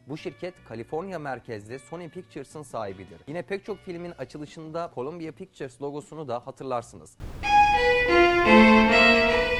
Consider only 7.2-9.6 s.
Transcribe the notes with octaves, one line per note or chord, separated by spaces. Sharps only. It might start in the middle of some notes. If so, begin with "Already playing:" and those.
G#5
B4
F4
A3 C5
A#3 E5
B4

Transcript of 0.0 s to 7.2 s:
Bu şirket Kaliforniya merkezli Sony Pictures'ın sahibidir. Yine pek çok filmin açılışında Columbia Pictures logosunu da hatırlarsınız.